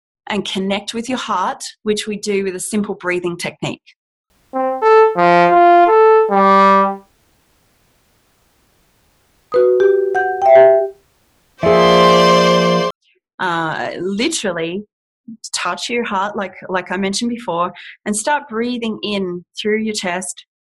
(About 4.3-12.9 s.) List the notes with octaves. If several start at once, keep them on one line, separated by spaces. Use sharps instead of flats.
C4
A4
F3
F4
A4
G3
F#4 B4 D#6
G4
F#5 G6
E5 G5
G4
F3 A#3 G#4 C5 D5 E5 C6